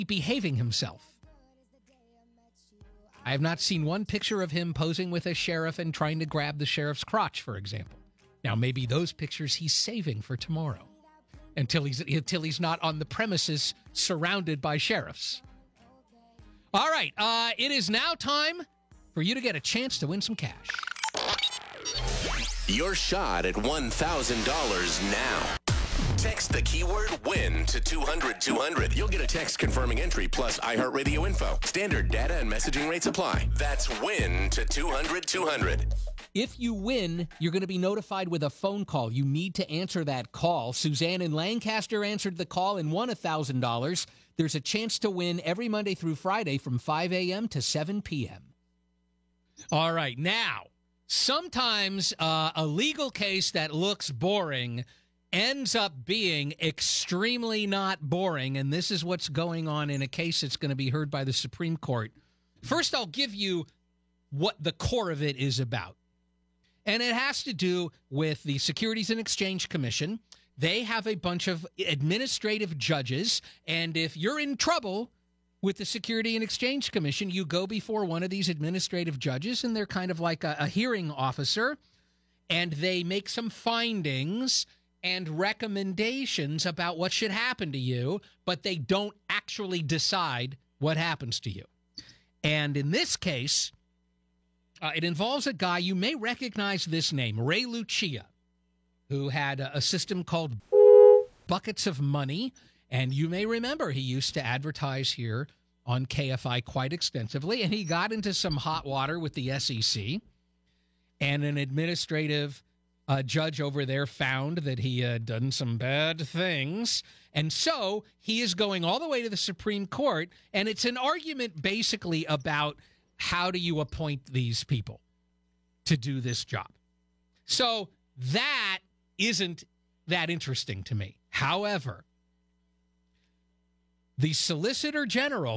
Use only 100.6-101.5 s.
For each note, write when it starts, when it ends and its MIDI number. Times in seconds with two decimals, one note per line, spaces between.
100.73 101.17 68
100.73 101.17 71